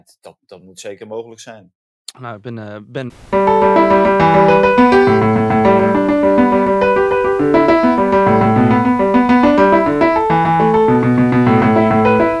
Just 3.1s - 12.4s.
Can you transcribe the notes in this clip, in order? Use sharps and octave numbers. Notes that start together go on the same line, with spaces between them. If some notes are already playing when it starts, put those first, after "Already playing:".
G3
A4
G3
E4
G3
G3
E3
G3
B4
B4
B3
G4
A2
A2
A2
A2
G3
G3
D4
D4
G3
B3
G3
G3
B4
G4
B4
G4
D3
E4
E4
B3
G3
G3
A2
A2
B2
B3
B3
G3
B3
B3
D4
G3
E4
D3
E4
A4
E3
E3
A3
A4
B2
B2
B2
B2
A2
A2
E4
A2
B4
E4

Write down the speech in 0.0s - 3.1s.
het- dat, dat moet zeker mogelijk zijn. Nou, ik ben, eh, ben